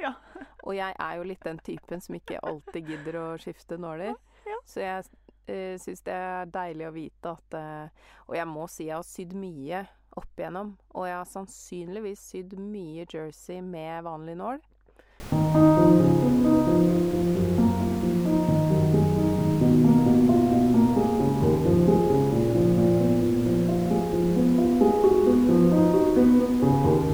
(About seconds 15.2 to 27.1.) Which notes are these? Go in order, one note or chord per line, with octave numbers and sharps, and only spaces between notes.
D#3
D#4
F3
C#3
B3
D#4
F3
F4
F3
F#2
A#3
F4
F3
D#4
D#3
F#2
G#3
D#4
D#3
B2
A#3
B2
F4
B2
A#3
G#3
C#3
D#2
F3
G#3
C#3
A#2
F3
A#2
B3
A#2
F3
F4
G#3
F3
B3
F4
G#3
F#4
B3
F3
D#4
F#4
B3
B3
C#3
D#2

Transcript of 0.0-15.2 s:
Ja. Og jeg er jo litt den typen som ikke alltid gidder å skifte nåler. Ja. Så jeg uh, syns det er deilig å vite at eh, Og jeg må si jeg har sydd mye opp igjennom. Og jeg har sannsynligvis sydd mye jersey med vanlig nål.